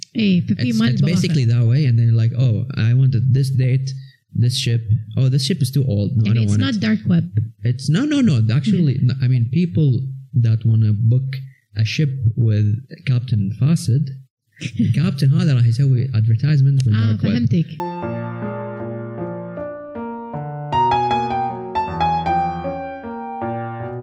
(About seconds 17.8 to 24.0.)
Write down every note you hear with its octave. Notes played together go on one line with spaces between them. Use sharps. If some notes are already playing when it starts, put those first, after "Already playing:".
Already playing: F3 A5
A#2
G#3
A#2
F3
D4
A#3
D3
B2 A#5
G#5
A#3 G#5
G5
F#3
A5
E2
G#5
F3 G5
C#4
A#3
A#2
B2